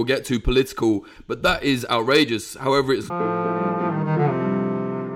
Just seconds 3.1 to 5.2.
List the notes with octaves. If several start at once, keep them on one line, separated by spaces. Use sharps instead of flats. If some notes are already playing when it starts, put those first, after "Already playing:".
Already playing: F3
A2 A3
A2 A3
G2 G3
G2 G3
A2 A3
G2 D#3 G3
D#3
F2 D3 F3
C3
G2 G3